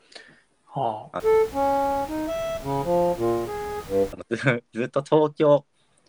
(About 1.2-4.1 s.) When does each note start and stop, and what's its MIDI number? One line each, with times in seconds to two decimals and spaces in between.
1.24 1.42 69
1.54 2.04 61
2.08 2.26 63
2.28 2.56 76
2.63 2.81 49
2.83 3.12 53
3.17 3.44 46
3.47 3.79 68
3.86 4.03 43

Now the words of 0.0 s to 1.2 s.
はあ。